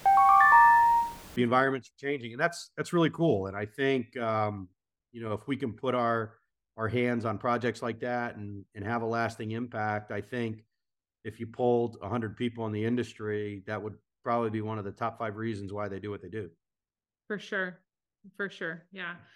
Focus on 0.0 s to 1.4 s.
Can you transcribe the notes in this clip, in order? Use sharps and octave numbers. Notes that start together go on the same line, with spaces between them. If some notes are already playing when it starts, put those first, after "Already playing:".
G5
C#6
D6
A6
A#5